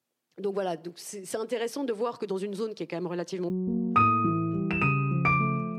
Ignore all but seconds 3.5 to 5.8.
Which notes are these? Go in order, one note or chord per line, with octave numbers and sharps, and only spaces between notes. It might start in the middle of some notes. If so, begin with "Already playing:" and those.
Already playing: F#3
A#3
A2 D#6 D#7
E3
G3
E7
C#3 D#6 D#7
F3
D6 D7
A3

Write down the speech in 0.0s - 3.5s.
Donc voilà, c'est intéressant de voir que dans une zone qui est quand même relativement